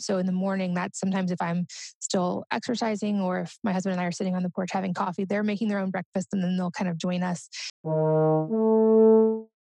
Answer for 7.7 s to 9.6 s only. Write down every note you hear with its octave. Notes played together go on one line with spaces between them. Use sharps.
D#3
A3